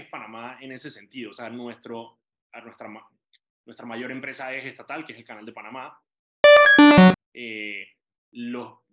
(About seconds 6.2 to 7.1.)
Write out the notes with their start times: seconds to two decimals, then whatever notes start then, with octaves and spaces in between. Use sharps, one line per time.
6.44 D5
6.66 G#6
6.79 D4
6.98 F#3